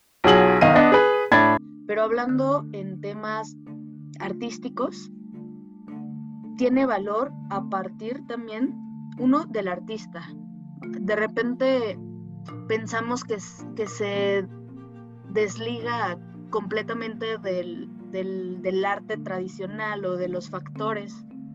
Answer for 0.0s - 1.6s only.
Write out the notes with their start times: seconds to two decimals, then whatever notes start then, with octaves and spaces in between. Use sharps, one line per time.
0.24 B1 F#3 F4 G#4 F#7
0.61 G1 D#3 D#5 F5 D#7
0.75 B3 D4 D#5
0.92 G#4 B4
1.32 A2 D4 B5 G#6 A6